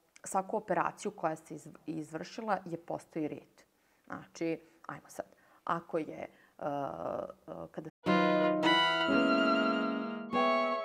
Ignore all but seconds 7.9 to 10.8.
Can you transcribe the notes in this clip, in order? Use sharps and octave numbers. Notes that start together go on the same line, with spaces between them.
D#3 F#3 D#4 F4 B4 C5 D#5
E3 E5 F#5 B5 F6
G#3 A#3 B3 C#4
B3 G#4 C#5 E5 G5 C#6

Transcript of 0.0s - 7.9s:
svaku operaciju koja se izvršila je postoji red. Znači, ajmo sad, ako je uh, kada